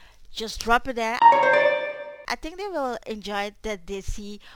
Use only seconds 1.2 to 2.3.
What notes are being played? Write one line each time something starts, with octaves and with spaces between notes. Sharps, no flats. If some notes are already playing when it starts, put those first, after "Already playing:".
A#5
C#5
C5
D5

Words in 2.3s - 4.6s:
I think they will enjoy it that they see